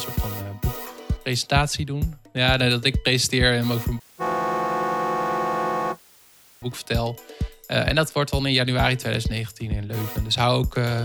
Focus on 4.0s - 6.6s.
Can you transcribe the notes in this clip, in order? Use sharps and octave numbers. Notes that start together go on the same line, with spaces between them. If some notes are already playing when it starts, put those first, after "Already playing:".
D2 E3 F3 F#4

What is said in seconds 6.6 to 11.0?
boek vertel. Eh, en dat wordt dan in januari 2019 in Leuven. Dus hou ook eh,